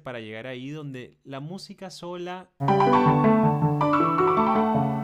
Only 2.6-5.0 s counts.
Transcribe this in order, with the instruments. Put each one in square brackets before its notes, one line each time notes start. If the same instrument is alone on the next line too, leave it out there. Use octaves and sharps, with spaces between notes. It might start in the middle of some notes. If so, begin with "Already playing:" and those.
Already playing: [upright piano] C#3 [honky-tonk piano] F#5
[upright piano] G3 [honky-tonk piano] G5 B5
[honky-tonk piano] G5 B5
[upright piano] B3
[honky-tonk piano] A5 C#6
[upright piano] D3
A3
D3
D3
[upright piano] D4 [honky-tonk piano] B5 D6
[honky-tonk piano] C#6 E6
[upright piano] E3
[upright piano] F#4 [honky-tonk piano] C#6 E6
[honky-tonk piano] B5 D6
[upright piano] A3 [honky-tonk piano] A5 C#6
[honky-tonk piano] G5 B5
[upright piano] A3 [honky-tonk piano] F#5 A5
[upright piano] C#3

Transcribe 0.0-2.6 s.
para llegar ahí donde la música sola